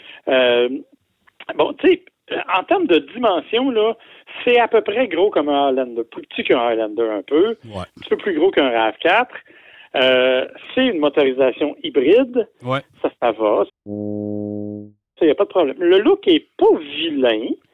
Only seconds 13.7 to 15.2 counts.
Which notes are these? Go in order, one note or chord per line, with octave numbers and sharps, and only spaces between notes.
G#2